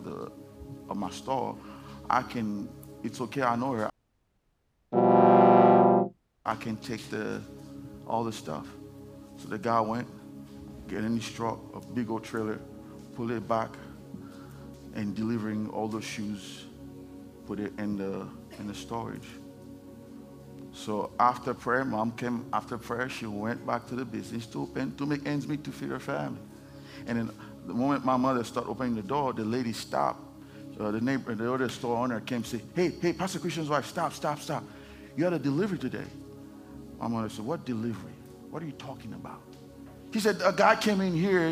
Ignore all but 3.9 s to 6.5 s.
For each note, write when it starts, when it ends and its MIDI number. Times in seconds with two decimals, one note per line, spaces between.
4.94 6.01 47
4.94 6.01 53
4.94 6.01 55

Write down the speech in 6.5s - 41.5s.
I can take the, all the stuff. So the guy went, get his truck, a big old trailer, pull it back, and delivering all those shoes, put it in the in the storage. So after prayer, mom came after prayer, she went back to the business to open to make ends meet to feed her family. And then the moment my mother started opening the door, the lady stopped. Uh, the neighbor, the other store owner came and said, Hey, hey, Pastor Christian's wife, stop, stop, stop. You had a delivery today. My mother said, What delivery? What are you talking about? He said, a guy came in here.